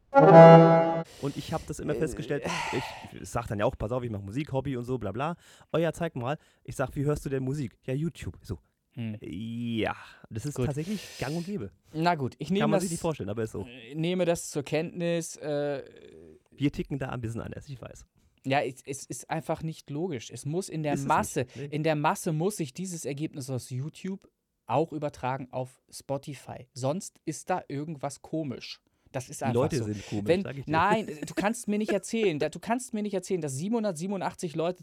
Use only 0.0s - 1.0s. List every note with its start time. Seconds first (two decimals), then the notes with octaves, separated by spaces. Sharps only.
0.15 C#4
0.20 D#3
0.25 G3
0.31 E3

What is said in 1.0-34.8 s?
und ich habe das immer festgestellt. Ich, ich sag dann ja auch, pass auf, ich mache Musik, Hobby und so, bla bla. Oh ja, zeig mal. Ich sag, wie hörst du denn Musik? Ja, YouTube. So, Hm. ja, das ist Gut. tatsächlich gang und gäbe. na gut, ich Kann nehme man das, sich nicht vorstellen, aber ist so. nehme das zur Kenntnis. Äh, Wir ticken da ein bisschen anders, ich weiß. Ja, es, es ist einfach nicht logisch. Es muss in der Ist Masse, nee. in der Masse muss sich dieses Ergebnis aus YouTube auch übertragen auf Spotify. Sonst ist da irgendwas komisch. Das ist Die einfach Leute so. sind komisch, Wenn, sag ich dir. nein, du kannst mir nicht erzählen, da- du kannst mir nicht erzählen, dass 787 Leute